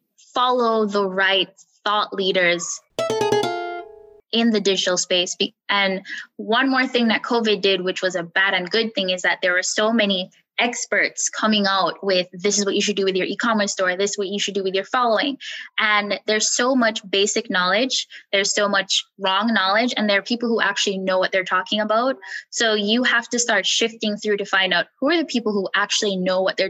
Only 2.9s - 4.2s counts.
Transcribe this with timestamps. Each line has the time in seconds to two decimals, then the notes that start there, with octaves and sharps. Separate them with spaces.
2.99 E5
3.10 A4
3.21 G#4
3.32 G#4
3.43 F4